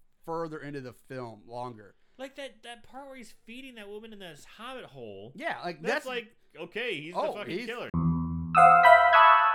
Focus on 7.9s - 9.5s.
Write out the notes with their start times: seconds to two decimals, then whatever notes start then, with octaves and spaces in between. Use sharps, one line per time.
7.94 E2
8.55 C5 F5 F#5 D#6 E6
8.83 E5 F5 B5 G6 B6
9.13 A5 C#6 D#6 E6 F#6 G#6